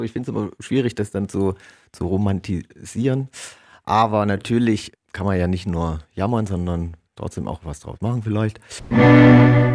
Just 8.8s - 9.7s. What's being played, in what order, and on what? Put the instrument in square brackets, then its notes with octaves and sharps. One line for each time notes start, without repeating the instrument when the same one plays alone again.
[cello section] B2 B3 D4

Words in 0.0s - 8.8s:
Ich finde es immer schwierig, das dann so zu romantisieren. Aber natürlich kann man ja nicht nur jammern, sondern trotzdem auch was draus machen vielleicht.